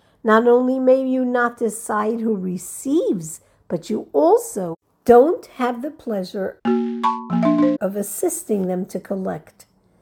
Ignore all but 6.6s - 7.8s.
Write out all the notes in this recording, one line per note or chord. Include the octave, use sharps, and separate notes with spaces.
A#3 F#4
A5 B5 C#6
F3 A#3
D4 E5
D4 C5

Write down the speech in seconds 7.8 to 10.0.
of assisting them to collect.